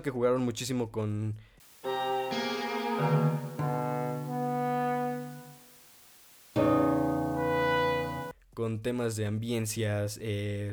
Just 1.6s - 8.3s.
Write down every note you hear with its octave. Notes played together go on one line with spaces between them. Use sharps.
C3 G4 A#5
A#3 B3 G#4
B2 D3 D#3
B2 D3
B3
E2 C#3 D#4
B4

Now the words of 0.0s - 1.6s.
que jugaron muchísimo con,